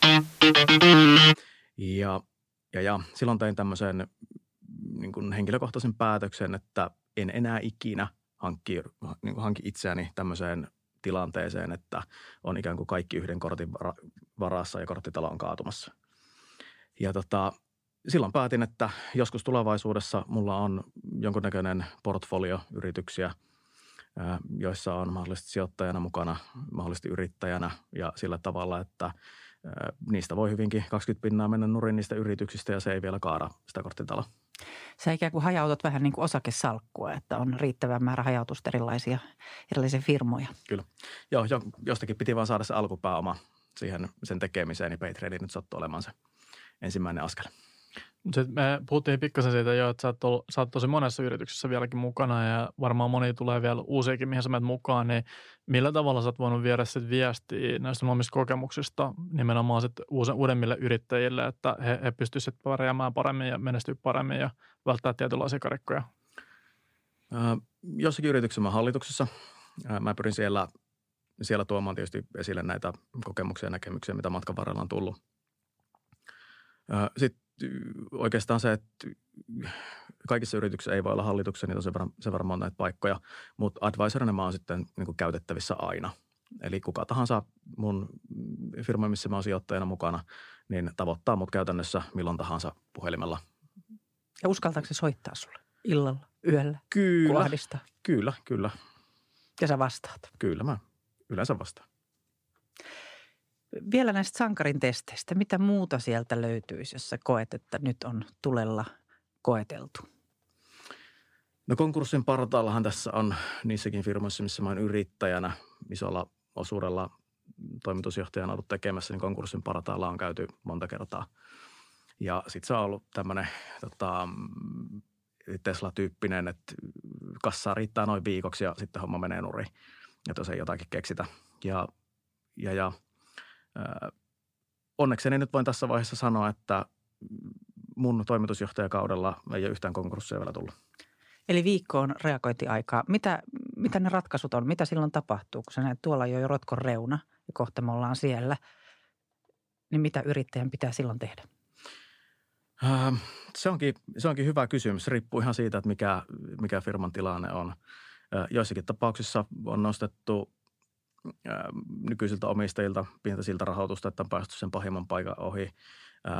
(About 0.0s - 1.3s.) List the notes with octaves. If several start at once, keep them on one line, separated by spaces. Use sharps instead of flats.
D#3
D#3
D3
D#3
F3
D#3
D3
D#3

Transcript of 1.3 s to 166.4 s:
Ja, ja, ja silloin tein tämmöisen niin kuin henkilökohtaisen päätöksen, että en enää ikinä hankki, niin kuin hankki itseäni tämmöiseen tilanteeseen, että on ikään kuin kaikki yhden kortin varassa ja korttitalo on kaatumassa. Ja tota, silloin päätin, että joskus tulevaisuudessa mulla on jonkunnäköinen portfolio yrityksiä, joissa on mahdollisesti sijoittajana mukana, mahdollisesti yrittäjänä ja sillä tavalla, että niistä voi hyvinkin 20 pinnaa mennä nurin niistä yrityksistä ja se ei vielä kaada sitä korttitaloa. Sä ikään kuin hajautat vähän niin kuin osakesalkkua, että on riittävä määrä hajautusta erilaisia, erilaisia firmoja. Kyllä. Joo, jo, jostakin piti vaan saada se alkupääoma siihen sen tekemiseen, niin Paytrade nyt sattuu olemaan se ensimmäinen askel. Sitten me puhuttiin pikkasen siitä jo, että sä oot, ollut, sä oot tosi monessa yrityksessä vieläkin mukana ja varmaan moni tulee vielä uusiakin, mihin sä menet mukaan, niin millä tavalla sä oot voinut viedä sit viestiä näistä omista kokemuksista nimenomaan sit uudemmille yrittäjille, että he, he pystyisivät pärjäämään paremmin ja menestyä paremmin ja välttää tietynlaisia karikkoja? jossakin yrityksessä mä hallituksessa. mä pyrin siellä, siellä tuomaan tietysti esille näitä kokemuksia ja näkemyksiä, mitä matkan varrella on tullut. Sitten oikeastaan se, että kaikissa yrityksissä ei voi olla hallituksen, niin on sen verran, sen verran monta näitä paikkoja, mutta advisorina mä oon sitten niin kuin käytettävissä aina. Eli kuka tahansa mun firma, missä mä oon sijoittajana mukana, niin tavoittaa mut käytännössä milloin tahansa puhelimella. Ja uskaltaako se soittaa sulle illalla, yöllä, kyllä, Kyllä, kyllä. Ja sä vastaat? Kyllä mä yleensä vastaan. Vielä näistä sankarin testeistä. Mitä muuta sieltä löytyisi, jos sä koet, että nyt on tulella koeteltu? No konkurssin partaallahan tässä on niissäkin firmoissa, missä mä oon yrittäjänä isolla osuudella toimitusjohtajana ollut tekemässä, niin konkurssin partaalla on käyty monta kertaa. Ja sitten se on ollut tämmöinen tota, Tesla-tyyppinen, että kassaa riittää noin viikoksi ja sitten homma menee että jos ei jotakin keksitä. Ja, ja, ja– Onnekseni nyt voin tässä vaiheessa sanoa, että mun toimitusjohtajakaudella ei ole yhtään konkurssia vielä tullut. Eli viikko on reagointiaikaa. Mitä, mitä ne ratkaisut on? Mitä silloin tapahtuu, kun sä näet tuolla jo rotkon reuna ja kohta me ollaan siellä? Niin mitä yrittäjän pitää silloin tehdä? Se onkin, se onkin hyvä kysymys. Riippuu ihan siitä, että mikä, mikä firman tilanne on. Joissakin tapauksissa on nostettu nykyisiltä omistajilta pientä siltä rahoitusta, että on päästy sen pahimman paikan ohi.